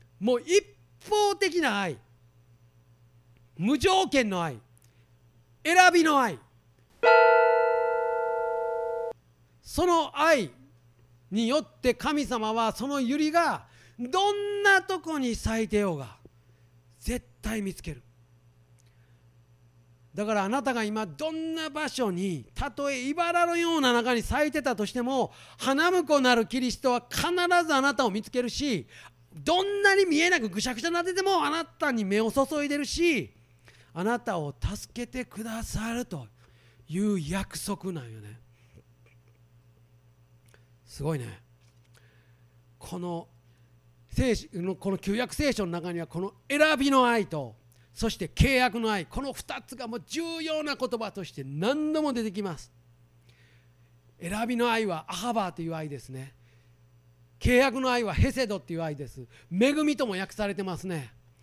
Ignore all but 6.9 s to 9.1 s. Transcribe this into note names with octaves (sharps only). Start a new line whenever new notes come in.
A#4 B4 E5 A5 F6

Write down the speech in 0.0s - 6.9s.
もう一方的な愛。無条件の愛。選びの愛。